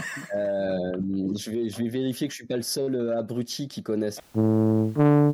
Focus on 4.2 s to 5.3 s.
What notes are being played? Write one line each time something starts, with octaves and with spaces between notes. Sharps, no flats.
A2
D3